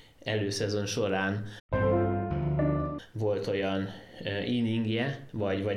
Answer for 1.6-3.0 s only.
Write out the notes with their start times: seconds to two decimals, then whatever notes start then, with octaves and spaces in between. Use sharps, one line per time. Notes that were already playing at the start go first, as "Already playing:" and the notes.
1.72 A1 G2 G3 C4 C5
1.82 A4
1.91 F4
2.30 D2 D3 F3
2.59 D4